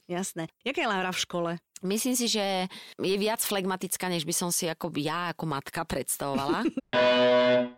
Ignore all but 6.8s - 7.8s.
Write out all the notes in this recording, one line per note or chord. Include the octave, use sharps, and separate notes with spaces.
B2 B4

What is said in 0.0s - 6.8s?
Jasné. Jaká je Laura v škole? Myslím si, že je viac flegmatická, než by som si ako ja ako matka predstavovala.